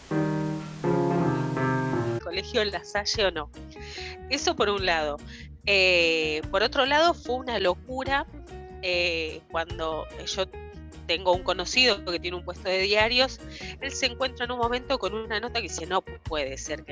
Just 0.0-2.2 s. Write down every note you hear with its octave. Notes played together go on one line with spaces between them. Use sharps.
D#3 G3
C#3 F3
F3
C3 D#3
C3
A#2